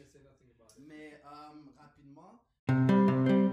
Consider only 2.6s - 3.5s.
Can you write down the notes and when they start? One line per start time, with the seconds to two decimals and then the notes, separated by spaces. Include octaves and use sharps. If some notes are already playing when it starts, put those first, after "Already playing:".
2.69 C3
2.89 G3 C4
3.08 C3
3.26 G3 C4